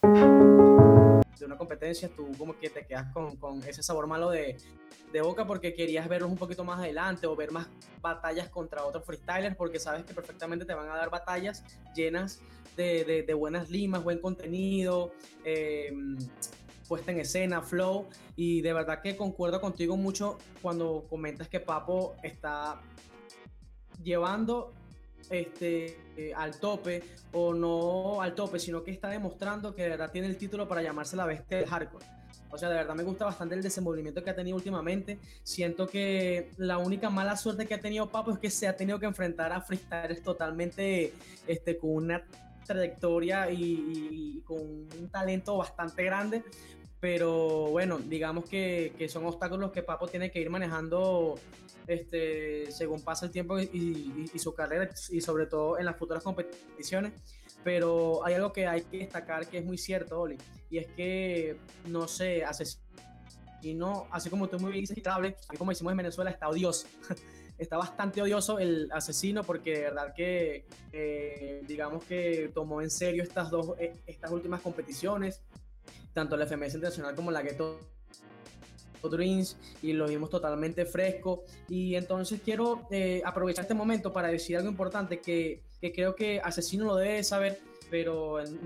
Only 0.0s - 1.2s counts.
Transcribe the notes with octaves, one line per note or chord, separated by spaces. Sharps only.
G#3
C#4
G#3
G#4
A2
A2